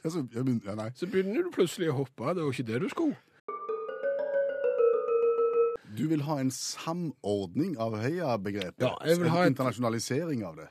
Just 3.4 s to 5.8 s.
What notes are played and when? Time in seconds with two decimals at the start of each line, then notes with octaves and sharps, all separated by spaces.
3.48 G#4
3.69 A4
3.89 C5
4.03 C#5
4.19 D5
4.34 C#5
4.49 C5
4.64 B4
4.78 A#4
4.93 A4
5.08 A#4
5.22 A#4
5.38 A#4
5.53 A#4